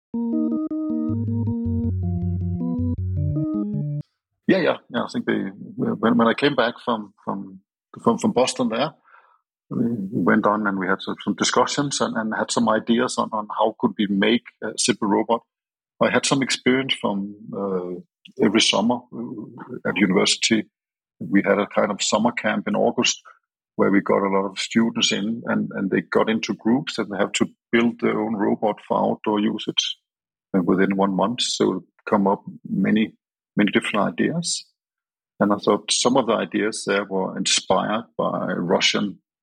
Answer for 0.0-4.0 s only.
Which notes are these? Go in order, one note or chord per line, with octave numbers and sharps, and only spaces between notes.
A#3
D#4
D#4
D#4
A#3
G#2
A#3
A#3
F#2
F#2
F3
F#2
F3
B3
F#2
F#2
D3
D#4
G#3
D3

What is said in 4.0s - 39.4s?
Yeah, yeah, yeah. I think they when when I came back from from from, from Boston there, we went on and we had some, discussions and, and, had some ideas on, on how could we make a simple robot. I had some experience from uh, every summer uh, at university. We had a kind of summer camp in August where we got a lot of students in and, and they got into groups and they have to build their own robot for outdoor usage and within one month. So come up many, many different ideas. And I thought some of the ideas there were inspired by Russian